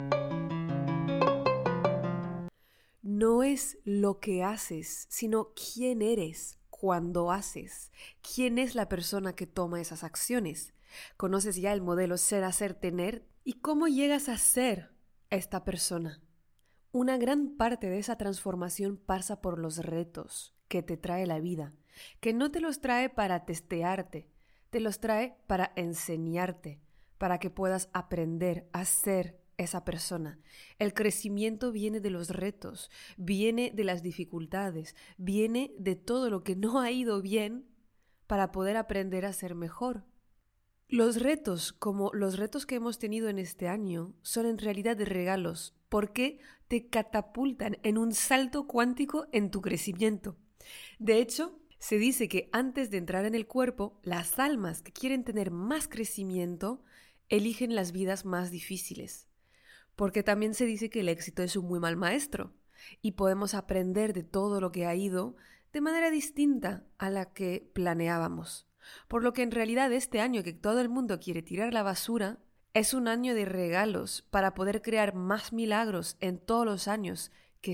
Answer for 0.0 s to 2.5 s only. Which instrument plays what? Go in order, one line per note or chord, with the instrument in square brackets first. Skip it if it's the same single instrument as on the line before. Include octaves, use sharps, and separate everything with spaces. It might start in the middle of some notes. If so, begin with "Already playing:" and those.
Already playing: [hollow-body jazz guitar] C#3
[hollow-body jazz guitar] C#4 [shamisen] D5
[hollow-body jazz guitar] E3
E3
C#3
E3
C#4
[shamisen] C5
[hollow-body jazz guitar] C2 [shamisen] C#5
[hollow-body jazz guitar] C2 [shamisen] C5
[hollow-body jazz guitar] F3 [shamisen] B4
[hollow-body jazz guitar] C2 [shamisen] D5
[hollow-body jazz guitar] F3
C2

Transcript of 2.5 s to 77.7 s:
No es lo que haces, sino quién eres cuando haces, quién es la persona que toma esas acciones. Conoces ya el modelo ser, hacer, tener y cómo llegas a ser esta persona. Una gran parte de esa transformación pasa por los retos que te trae la vida, que no te los trae para testearte, te los trae para enseñarte, para que puedas aprender a ser esa persona. El crecimiento viene de los retos, viene de las dificultades, viene de todo lo que no ha ido bien para poder aprender a ser mejor. Los retos, como los retos que hemos tenido en este año, son en realidad regalos porque te catapultan en un salto cuántico en tu crecimiento. De hecho, se dice que antes de entrar en el cuerpo, las almas que quieren tener más crecimiento eligen las vidas más difíciles. Porque también se dice que el éxito es un muy mal maestro y podemos aprender de todo lo que ha ido de manera distinta a la que planeábamos. Por lo que en realidad este año que todo el mundo quiere tirar la basura, es un año de regalos para poder crear más milagros en todos los años que